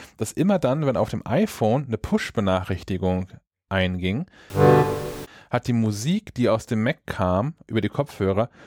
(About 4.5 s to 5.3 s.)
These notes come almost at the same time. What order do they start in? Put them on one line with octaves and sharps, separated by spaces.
G2 D3 B2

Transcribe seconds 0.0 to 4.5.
dass immer dann, wenn auf dem iPhone eine Push-Benachrichtigung einging,